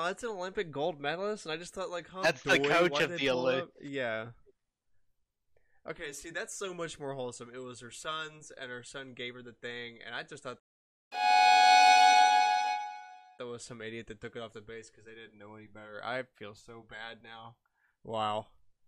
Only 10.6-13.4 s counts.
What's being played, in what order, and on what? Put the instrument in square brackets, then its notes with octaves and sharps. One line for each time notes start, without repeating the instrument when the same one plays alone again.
[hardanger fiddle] F#5 G#5